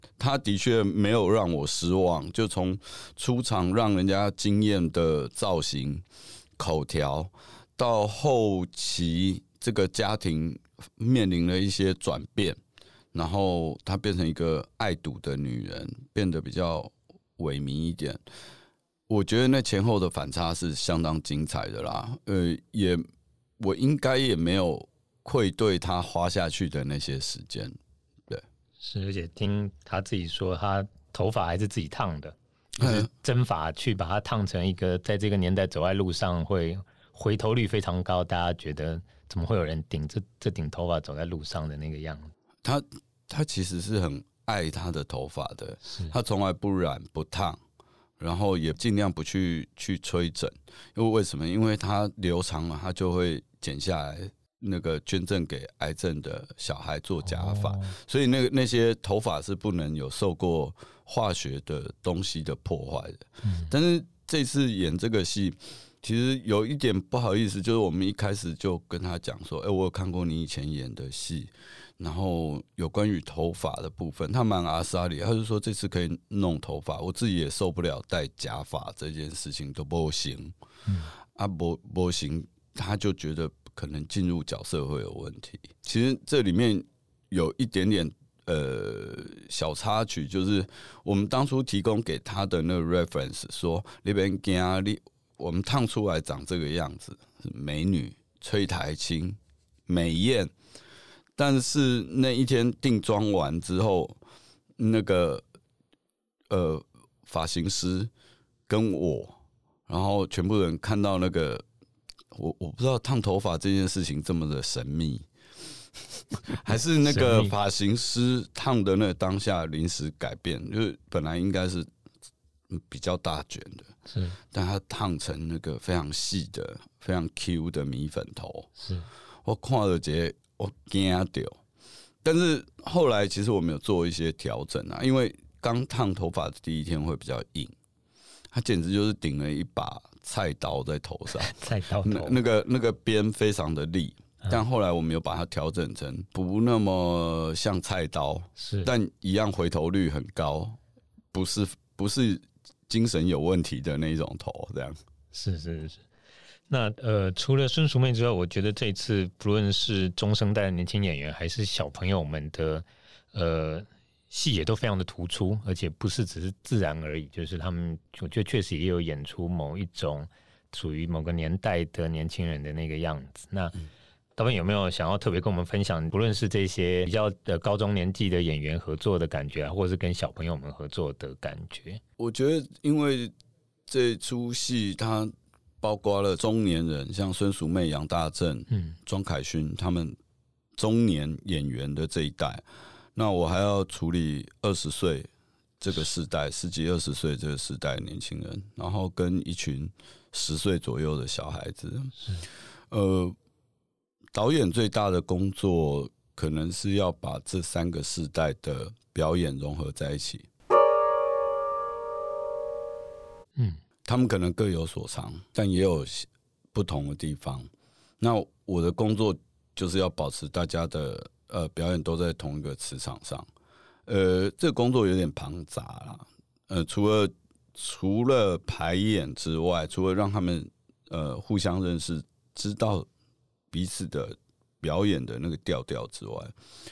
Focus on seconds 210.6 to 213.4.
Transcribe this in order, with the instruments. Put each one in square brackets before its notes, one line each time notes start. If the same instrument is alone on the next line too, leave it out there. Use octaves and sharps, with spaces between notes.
[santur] G#4 A#4 C#5 D5